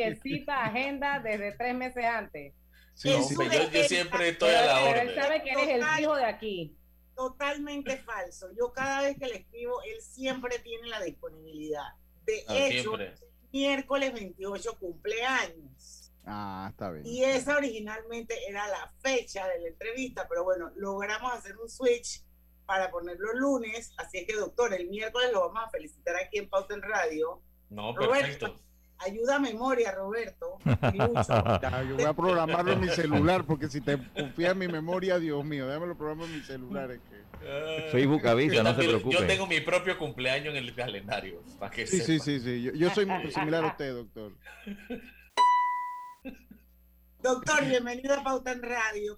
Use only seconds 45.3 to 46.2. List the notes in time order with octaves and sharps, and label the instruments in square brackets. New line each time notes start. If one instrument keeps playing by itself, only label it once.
[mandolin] B5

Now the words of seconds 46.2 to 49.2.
Doctor, bienvenido a Pauta en Radio.